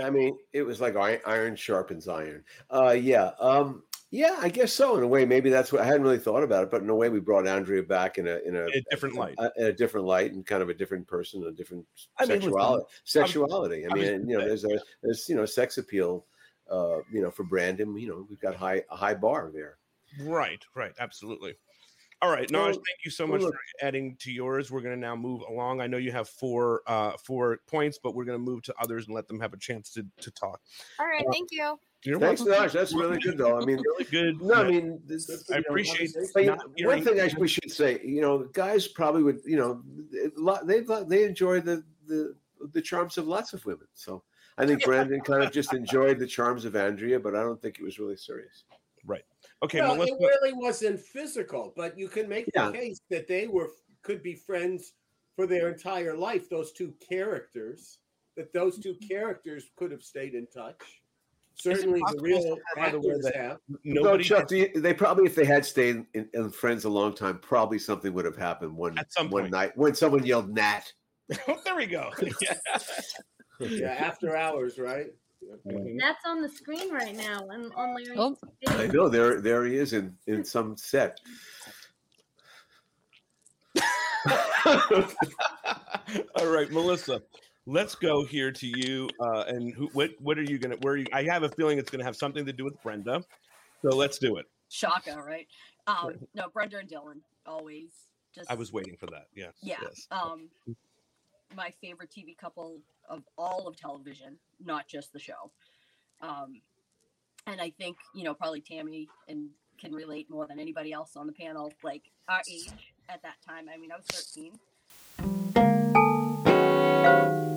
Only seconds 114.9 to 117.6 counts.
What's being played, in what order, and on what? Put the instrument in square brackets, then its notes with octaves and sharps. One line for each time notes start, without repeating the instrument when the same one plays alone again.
[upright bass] F3 G3
[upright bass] D3 G#3 [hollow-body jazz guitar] A#3
[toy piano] A4 G#5 A5
[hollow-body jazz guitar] D#3 G#3 F#4 [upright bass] F#3 [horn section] B3 C#4
[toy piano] G4 C5 F5